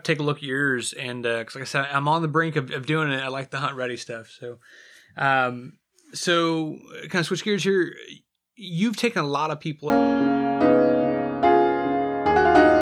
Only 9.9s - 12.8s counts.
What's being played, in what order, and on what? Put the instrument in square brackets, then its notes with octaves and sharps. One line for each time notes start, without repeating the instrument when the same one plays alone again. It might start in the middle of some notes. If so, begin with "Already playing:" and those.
Already playing: [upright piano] C#2 C#3 A#3 C#4
C#3
C#2 B3 D#4
C#3
C#2 F4 G#4
C#3
D#2 G#4
F#4
F4
D#4 F#4